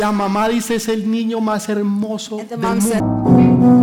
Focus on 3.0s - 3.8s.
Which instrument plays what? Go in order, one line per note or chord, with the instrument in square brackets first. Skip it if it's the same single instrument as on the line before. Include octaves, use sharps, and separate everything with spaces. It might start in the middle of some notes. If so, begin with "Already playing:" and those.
Already playing: [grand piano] A1 A2 F#3 B3 D#4
[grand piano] F1 F2 C#3 F#3 [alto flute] B3
[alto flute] B3